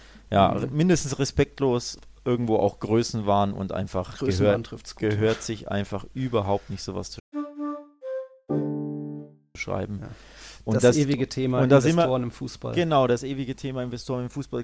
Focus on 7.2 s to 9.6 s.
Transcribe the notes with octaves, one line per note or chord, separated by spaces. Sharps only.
D4
D4
C5
D3 A3 D4 G4 C5